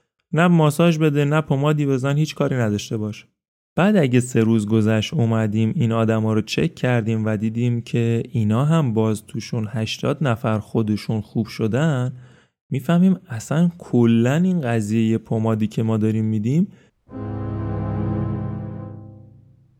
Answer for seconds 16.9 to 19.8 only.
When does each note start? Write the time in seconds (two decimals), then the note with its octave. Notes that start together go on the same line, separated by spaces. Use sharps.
17.09 F1 C#2 G#2 E3 G#3 C4